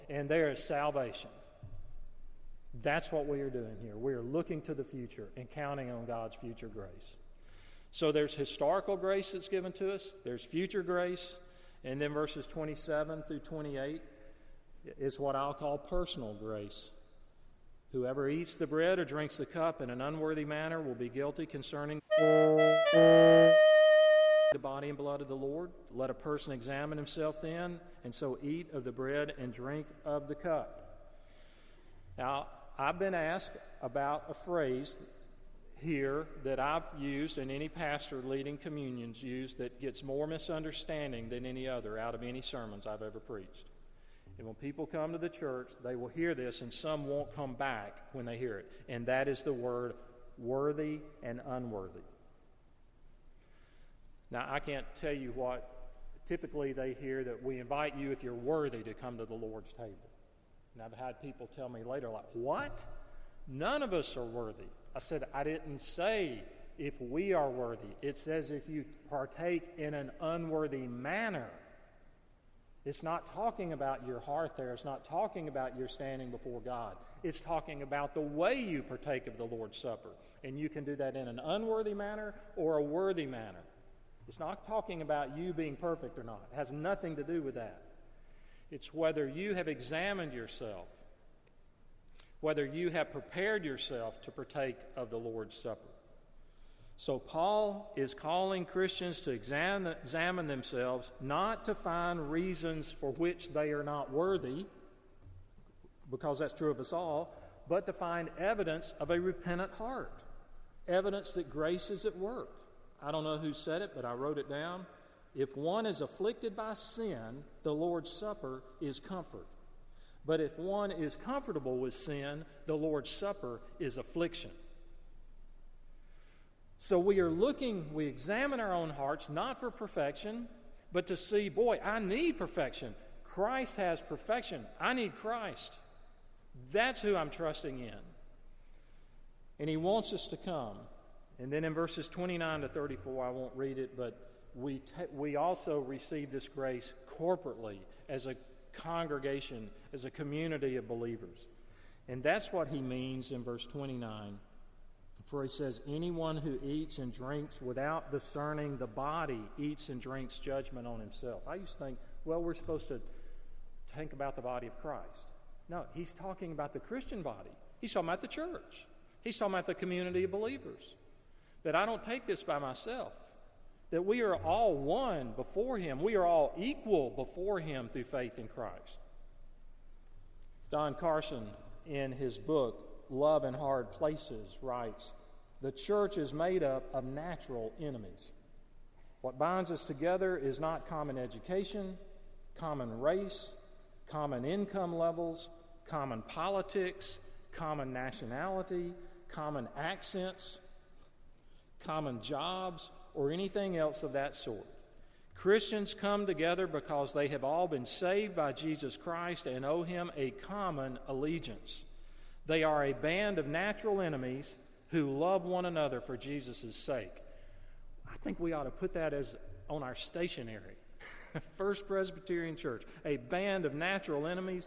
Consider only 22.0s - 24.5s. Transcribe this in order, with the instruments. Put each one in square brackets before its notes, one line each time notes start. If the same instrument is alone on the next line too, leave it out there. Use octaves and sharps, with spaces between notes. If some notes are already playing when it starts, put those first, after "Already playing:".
[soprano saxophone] D#5
[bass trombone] D#3 [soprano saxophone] E5
[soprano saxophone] E5
D5
[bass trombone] E3 [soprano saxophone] D#5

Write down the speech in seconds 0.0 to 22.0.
and there is salvation. That's what we are doing here. We are looking to the future and counting on God's future grace. So there's historical grace that's given to us, there's future grace, and then verses 27 through 28 is what I'll call personal grace. Whoever eats the bread or drinks the cup in an unworthy manner will be guilty concerning